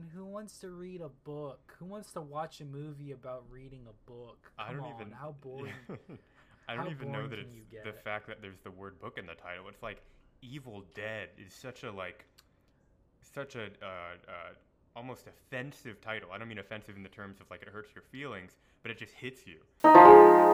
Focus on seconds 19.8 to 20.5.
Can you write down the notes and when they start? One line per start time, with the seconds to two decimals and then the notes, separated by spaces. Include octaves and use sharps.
19.84 D#4
19.95 F3
20.05 G#3